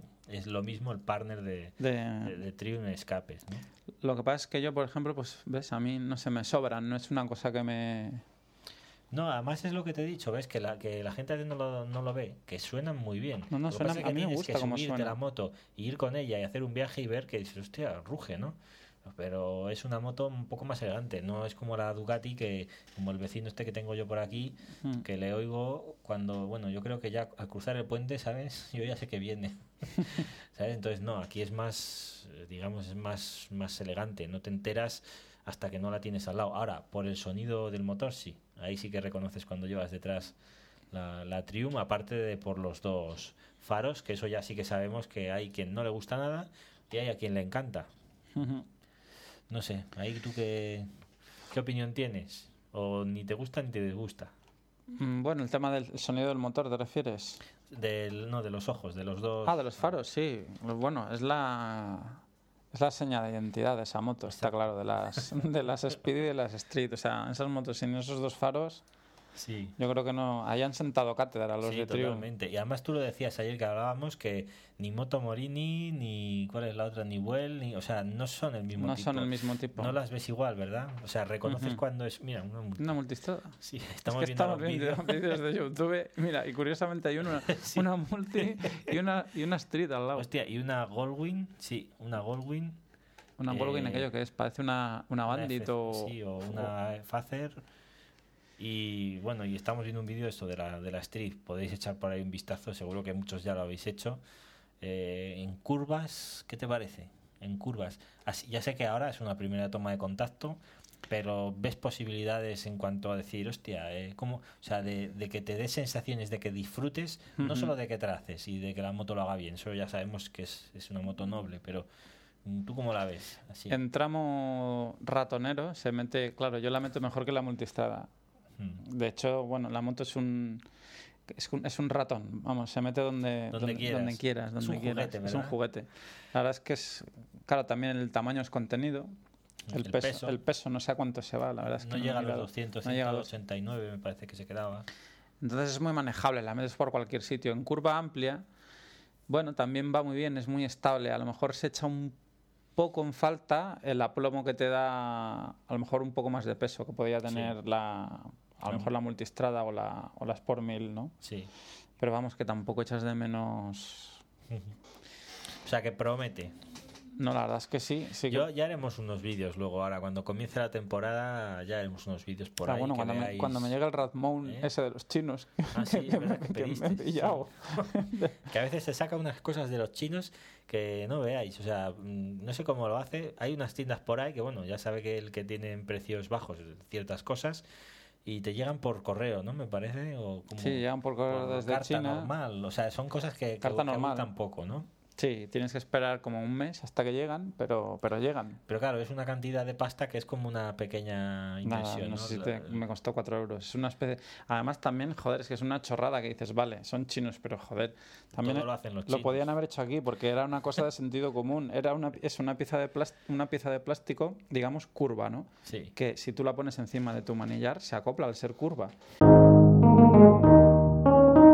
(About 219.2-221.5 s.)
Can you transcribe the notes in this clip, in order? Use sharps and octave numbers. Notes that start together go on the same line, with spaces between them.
G#1 G#2 D#3 D#4
A#3
A#3
G#3
D#2 D#3 D#4
C#4
D#4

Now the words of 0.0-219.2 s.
es lo mismo el partner de, De, de, escapes. ¿no? Lo que pasa es que yo, por ejemplo, pues ves, a mí no se me sobran, no es una cosa que me... No, además es lo que te he dicho, ves que la, que la gente a no lo, no lo ve, que suenan muy bien. No, no, Lo que suenan- pasa es que a mí me gusta que subirte suena. la moto, y ir con ella y hacer un viaje y ver que dices, hostia, ruge, ¿no? pero es una moto un poco más elegante. No es como la Ducati, que como el vecino este que tengo yo por aquí, Mm. que le oigo cuando, bueno, yo creo que ya al cruzar el puente, ¿sabes? Yo ya sé que viene. ¿Sabes? Entonces, no, aquí es más, eh, digamos, es más, más elegante. No te enteras hasta que no la tienes al lado. Ahora, por el sonido del motor, sí. Ahí sí que reconoces cuando llevas detrás la, la Triumph, aparte de por los dos faros, que eso ya sí que sabemos que hay quien no le gusta nada y hay a quien le encanta. No sé, ahí tú qué, qué opinión tienes. O ni te gusta ni te disgusta. Mm, Bueno, el tema del sonido del motor, ¿te refieres? Del, no, de los ojos, de los dos. Ah, de los faros, sí. Bueno, es la es la seña de identidad de esa moto, está claro, de las de las Speed y de las Street. O sea, esas motos sin esos dos faros, Sí. yo creo que no hayan sentado cátedra los Sí, de Triumph. totalmente. Y además tú lo decías ayer que hablábamos que ni Moto Morini, ni cuál es la otra, ni Well, ni, o sea, no son el mismo No tipo. son el mismo tipo. No las ves igual, ¿verdad? O sea, reconoces cuando es, mira, una multi- Una multistrada. Sí, Es estamos que viendo estamos viendo vídeos. de YouTube. Mira, y curiosamente hay una, Sí. una multi y una, y una street al lado. Hostia, y una Goldwing, sí, una Goldwing. Una Volkswagen, eh, aquello que es, parece una, una una Bandit F- o... Sí, o una Facer. Y bueno, y estamos viendo un vídeo esto de la, de la Street. Podéis echar por ahí un vistazo, seguro que muchos ya lo habéis hecho. Eh, en curvas, ¿qué te parece? En curvas. Así, ya sé que ahora es una primera toma de contacto, pero ves posibilidades en cuanto a decir, hostia, eh, ¿cómo? O sea, de, de que te dé sensaciones de que disfrutes, no solo de que traces y de que la moto lo haga bien, eso ya sabemos que es, es una moto noble, pero mm, ¿tú cómo la ves? Así. En tramo ratonero se mete, claro, yo la meto mejor que la multistrada. Mm. De hecho, bueno, la moto es un es un, es un ratón, vamos, se mete donde, Donde quieras. donde quieras, Es un quieras. juguete, es un ¿verdad? juguete. La verdad es que es, claro, también el tamaño es contenido. El, El peso, peso. el peso no sé a cuánto se va, la verdad es que no llega a los mirado. 200, No llega a los- 189 me parece que se quedaba. Entonces es muy manejable, la metes por cualquier sitio. En curva amplia, bueno, también va muy bien, es muy estable. A lo mejor se echa un poco en falta el aplomo que te da, a lo mejor un poco más de peso que podía tener la, a lo mejor la multistrada o la, o la Sport 1000, ¿no? Sí. Pero vamos, que tampoco echas de menos. O sea que promete. No, la verdad es que sí. sí que- Yo ya haremos unos vídeos luego, ahora cuando comience la temporada, ya haremos unos vídeos por Ah, ahí. bueno, cuando, me, veáis. cuando me llegue el Radmount ¿Eh? ese de los chinos, Ah, sí, es que, verdad me, que que me he pediste, sí. pillado. Que a veces se saca unas cosas de los chinos que no veáis. O sea, mm, no sé cómo lo hace. Hay unas tiendas por ahí que, bueno, ya sabe que el que tienen precios bajos ciertas cosas y te llegan por correo, ¿no? Me parece. O como Sí, llegan por correo desde carta China. normal. O sea, son cosas que, Carta que normal. poco, ¿no? Sí, tienes que esperar como un mes hasta que llegan, pero, pero llegan. Pero claro, es una cantidad de pasta que es como una pequeña Nada, inversión. no ¿no? sé si te- me costó 4 euros. Es una especie. Además, también, joder, es que es una chorrada que dices, vale, son chinos, pero joder. También Todo lo hacen los lo chinos. podían haber hecho aquí porque era una cosa de sentido común. Era una, es una pieza, de una pieza de plástico, digamos, curva, ¿no? Sí. Que si tú la pones encima de tu manillar, se acopla al ser curva.